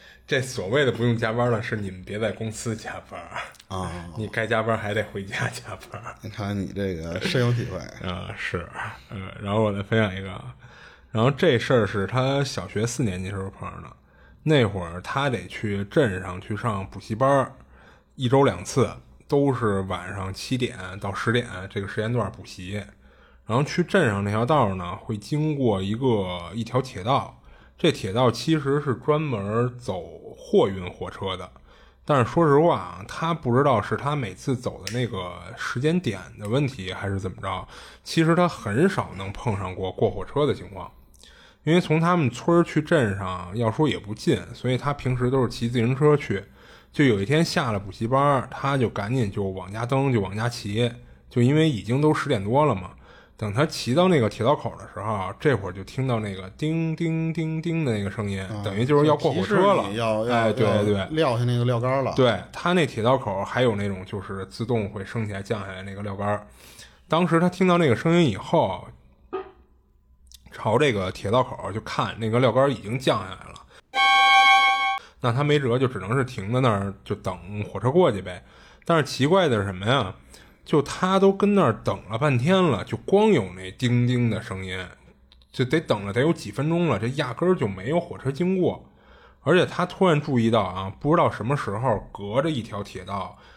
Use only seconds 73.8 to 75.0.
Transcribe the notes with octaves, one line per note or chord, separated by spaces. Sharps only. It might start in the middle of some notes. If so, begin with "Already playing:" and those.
G5 C#6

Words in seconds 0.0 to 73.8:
这所谓的不用加班了，是你们别在公司加班啊， 你该加班还得回家加班。你看你这个深有体会。啊，是，嗯，然后我再分享一个，然后这事儿是他小学四年级时候碰上的，那会儿他得去镇上去上补习班儿，一周两次，都是晚上七点到十点这个时间段补习，然后去镇上那条道呢，会经过一个一条铁道，这铁道其实是专门走货运火车的。但是说实话啊，他不知道是他每次走的那个时间点的问题，还是怎么着。其实他很少能碰上过过火车的情况，因为从他们村儿去镇上，要说也不近，所以他平时都是骑自行车去。就有一天下了补习班，他就赶紧就往家蹬，就往家骑，就因为已经都十点多了嘛。等他骑到那个铁道口的时候，这会儿就听到那个叮叮叮叮的那个声音，等于就是要过火车了。要要哎，对要对，撂下那个撂杆了。对他那铁道口还有那种就是自动会升起来降下来那个撂杆儿。当时他听到那个声音以后，朝这个铁道口就看那个撂杆已经降下来了，